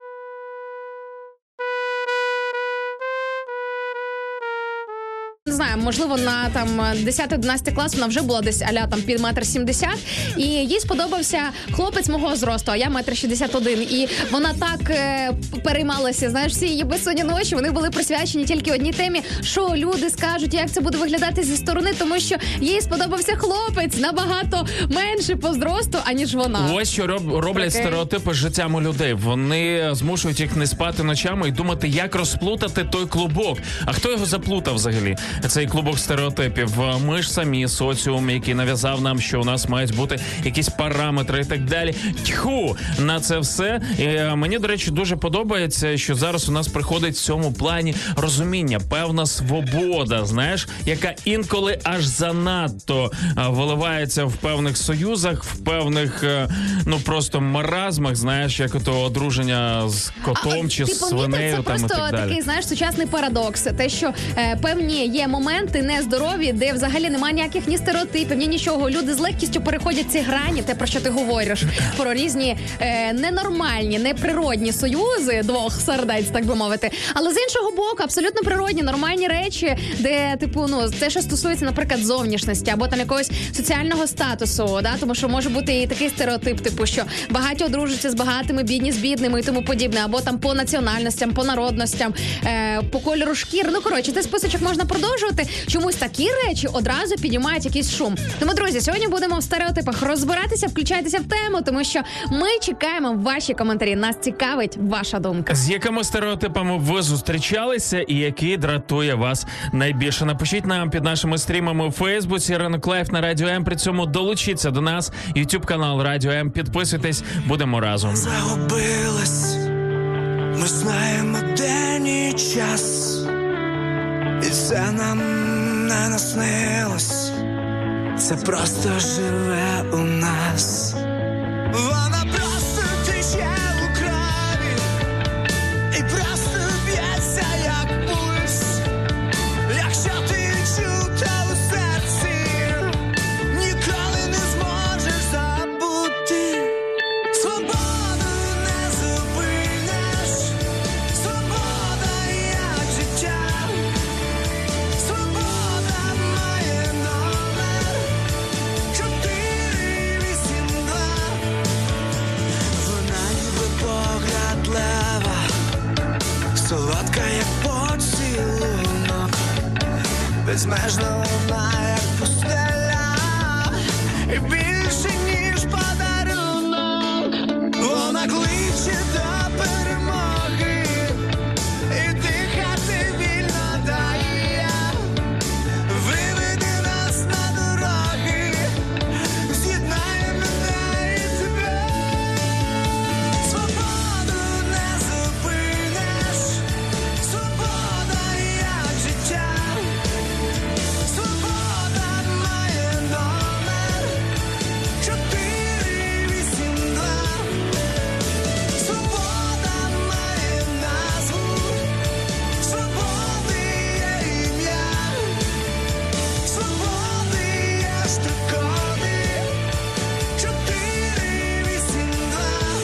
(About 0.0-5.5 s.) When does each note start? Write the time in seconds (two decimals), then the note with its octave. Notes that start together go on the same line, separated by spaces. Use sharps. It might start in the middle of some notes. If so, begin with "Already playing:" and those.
Already playing: B4
1.60 B4
2.07 B4
2.53 B4
3.00 C5
3.48 B4
3.94 B4
4.41 A#4
4.88 A4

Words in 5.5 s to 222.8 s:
не знаю, можливо, на там 10-11 клас вона вже була десь аля там під метр сімдесят. І їй сподобався хлопець мого зросту, а я метр шістдесят один. І вона так е, переймалася. Знаєш, всі її безсонні ночі вони були присвячені тільки одній темі, що люди скажуть, як це буде виглядати зі сторони, тому що їй сподобався хлопець набагато менше по зросту, аніж вона. Ось що роб, роблять Прикинь. стереотипи з життям людей. Вони змушують їх не спати ночами і думати, як розплутати той клубок. А хто його заплутав взагалі? Цей клубок стереотипів. Ми ж самі соціум, який нав'язав нам, що у нас мають бути якісь параметри і так далі. Тьху на це все. І е, мені, до речі, дуже подобається, що зараз у нас приходить в цьому плані розуміння, певна свобода, знаєш, яка інколи аж занадто е, виливається в певних союзах, в певних е, ну просто маразмах, знаєш, як ото одруження з котом чи з свинею це там і так далі. такий знаєш сучасний парадокс. Те, що певні є моменти нездорові, де взагалі немає ніяких ні стереотипів, ні нічого. Люди з легкістю переходять ці грані, те про що ти говориш, про різні е, ненормальні, неприродні союзи двох сердець, так би мовити. Але з іншого боку, абсолютно природні, нормальні речі, де типу, ну те, що стосується, наприклад, зовнішності або там якогось соціального статусу, да, тому що може бути і такий стереотип, типу, що багаті одружуються з багатими, бідні з бідними і тому подібне, або там по національностям, по народностям, е, по кольору шкір. Ну коротше, цей списочок можна продовжувати. Чомусь такі речі одразу підіймають якийсь шум. Тому, друзі, сьогодні будемо в стереотипах розбиратися, включайтеся в тему, тому що ми чекаємо ваші коментарі. Нас цікавить ваша думка. З якими стереотипами ви зустрічалися і який дратує вас найбільше? Напишіть нам під нашими стрімами у Фейсбуці Ранок Live на Радіо М. При цьому долучіться до нас. Ютуб канал Радіо М. Підписуйтесь, будемо разом. загубилась, ми знаємо день і час, і це нам не наснилось, це просто живе у нас. Вона безмежно вона як пустеля,